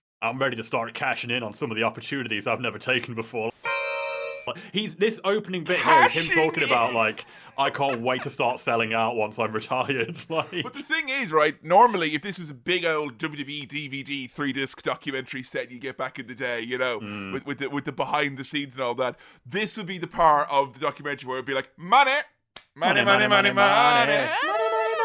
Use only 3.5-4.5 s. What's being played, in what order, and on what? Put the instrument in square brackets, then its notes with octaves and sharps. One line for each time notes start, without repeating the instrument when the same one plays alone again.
[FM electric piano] A#4 C5 [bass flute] C#5 [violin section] D#5 E6 [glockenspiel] D7 D#7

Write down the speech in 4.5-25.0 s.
Like he's this opening bit here is him talking in. about like I can't wait to start selling out once I'm retired. Like But the thing is, right? Normally, if this was a big old WWE DVD three disc documentary set you get back in the day, you know, Mm. with with the, with the behind the scenes and all that, this would be the part of the documentary where it'd be like money, money, money, money, money.